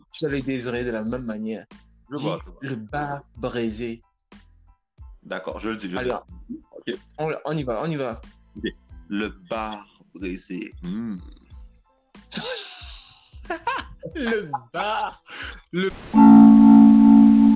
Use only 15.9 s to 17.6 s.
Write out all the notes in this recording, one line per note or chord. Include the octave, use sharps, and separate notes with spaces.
A3 C#4 A5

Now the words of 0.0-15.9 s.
tu dois le désirer de la même manière. Je Dis vois. je vois. le bar braisé. D'accord, je le dis. je le Allez, dis. On, on y va, on y va. Le bar brisé. Mmh. Le bar, le